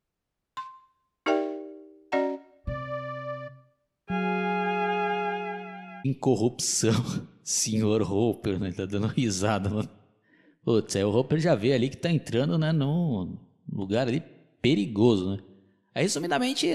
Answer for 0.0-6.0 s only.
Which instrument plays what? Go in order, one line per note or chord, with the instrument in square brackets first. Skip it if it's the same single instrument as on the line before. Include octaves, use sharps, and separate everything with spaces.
[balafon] C6
D#4 G4 A#4 D5 E5 G5
C#4 F#4 D5 D#5 F#5 A#5
[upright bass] C3 [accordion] D5
[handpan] F#3 [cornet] G#4 [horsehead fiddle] F5 G#5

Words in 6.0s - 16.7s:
em corrupção, senhor Hopper, né? Tá dando risada. Mano. Putz, aí o Hopper já vê ali que tá entrando, né, num lugar ali perigoso, né? Aí, resumidamente,